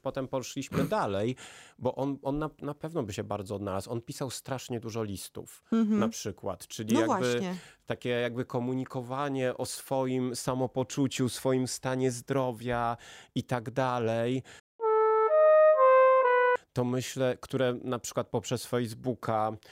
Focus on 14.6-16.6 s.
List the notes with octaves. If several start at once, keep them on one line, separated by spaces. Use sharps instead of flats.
A4
D#5
C5
B4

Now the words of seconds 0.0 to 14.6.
potem poszliśmy dalej, bo on, on na, na pewno by się bardzo odnalazł. On pisał strasznie dużo listów, na przykład, czyli No jakby właśnie. takie jakby komunikowanie o swoim samopoczuciu, swoim stanie zdrowia i tak dalej,